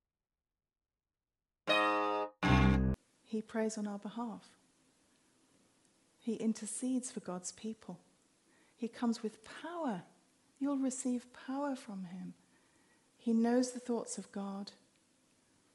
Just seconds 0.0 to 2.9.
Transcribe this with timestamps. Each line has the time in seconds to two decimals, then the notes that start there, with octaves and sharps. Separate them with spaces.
1.67 G#2 D#5
2.43 C2 F#2